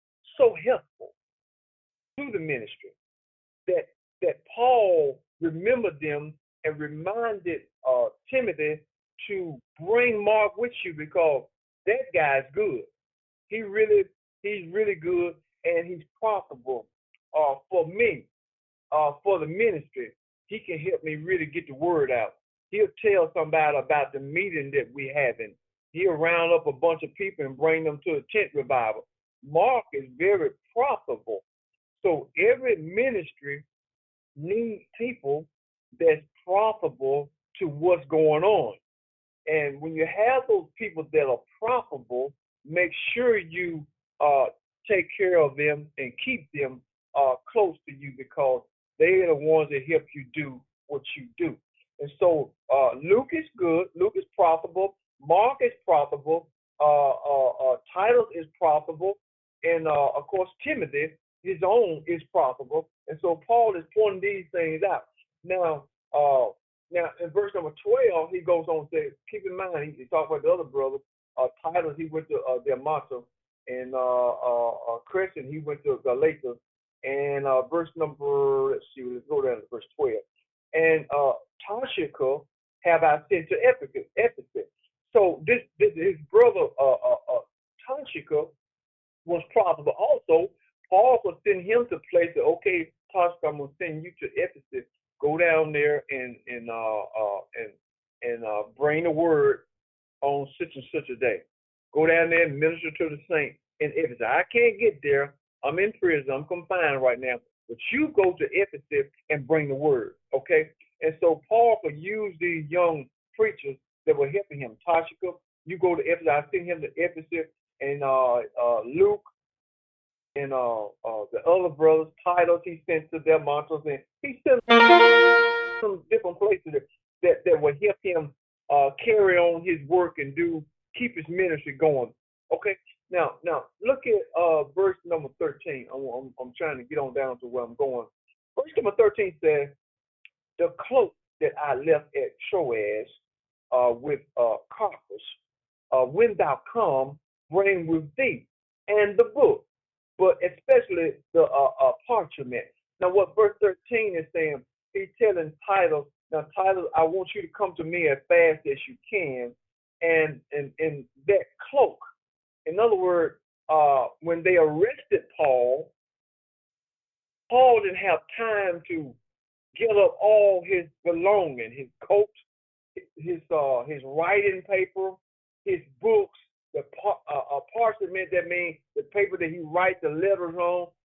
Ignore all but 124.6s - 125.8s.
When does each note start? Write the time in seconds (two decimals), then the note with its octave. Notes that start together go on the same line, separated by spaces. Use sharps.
124.69 A#3
124.79 A#4
124.89 F4
124.99 A#4